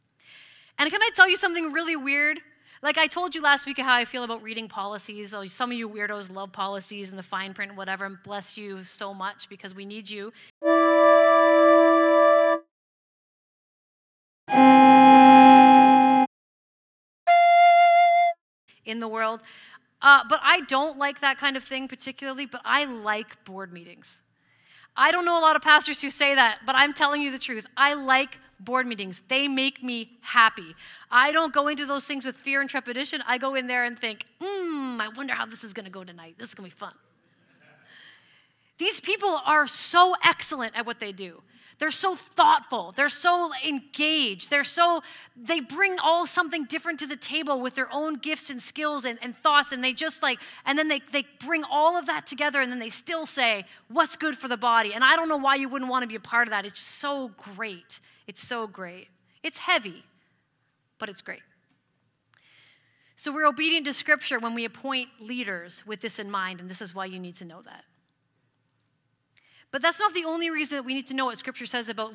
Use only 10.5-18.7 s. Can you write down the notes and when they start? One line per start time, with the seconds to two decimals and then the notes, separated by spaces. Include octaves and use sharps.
10.64 E4 D5
14.51 C4 G#5
17.27 F5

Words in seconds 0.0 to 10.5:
And can I tell you something really weird? Like I told you last week how I feel about reading policies. Oh, some of you weirdos love policies and the fine print and whatever, and bless you so much because we need you